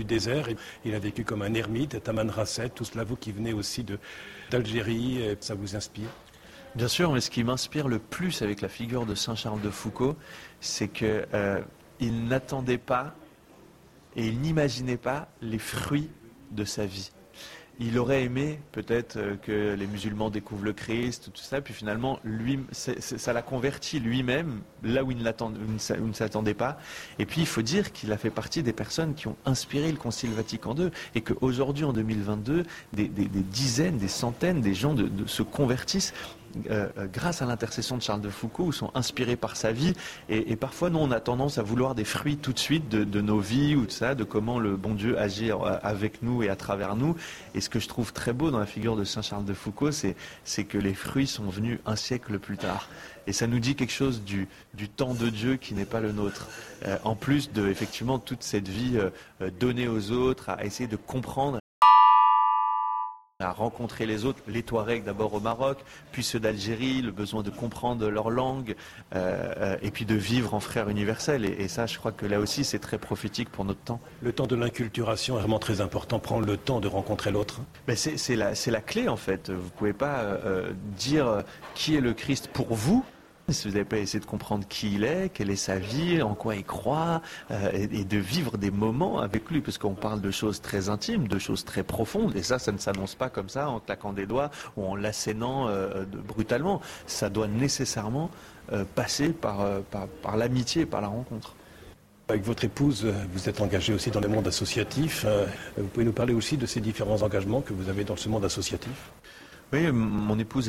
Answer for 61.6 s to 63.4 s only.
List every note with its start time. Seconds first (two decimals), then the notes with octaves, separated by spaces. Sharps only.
61.82 A5 B5 D6